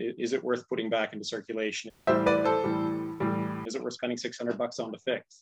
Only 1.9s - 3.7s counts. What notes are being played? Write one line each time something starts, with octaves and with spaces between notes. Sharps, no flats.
A2 E3 G3 C5 E5
B4 D5
A4 C5
A2 E3 G3
A2 E3 G3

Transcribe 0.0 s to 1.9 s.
Is it worth putting back into circulation?